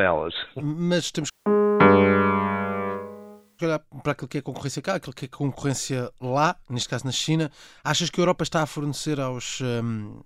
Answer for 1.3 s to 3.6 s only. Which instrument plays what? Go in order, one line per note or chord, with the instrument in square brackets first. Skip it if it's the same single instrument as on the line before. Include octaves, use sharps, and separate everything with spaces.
[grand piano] G#3
[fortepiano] G2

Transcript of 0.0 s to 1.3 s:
elas. Mas temos